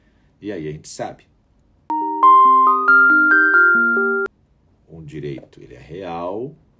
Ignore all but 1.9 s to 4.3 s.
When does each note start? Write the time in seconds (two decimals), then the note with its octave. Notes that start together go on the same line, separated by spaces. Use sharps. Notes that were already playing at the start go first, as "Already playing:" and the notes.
Already playing: D#4 A#5
2.01 G4
2.23 G4 C6
2.45 C4
2.66 G4 D#6
2.88 C4 F6
3.10 D#4 F6
3.31 G4 G6
3.54 F4 F6
3.75 A#3
3.97 G4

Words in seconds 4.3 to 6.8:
um direito ele é real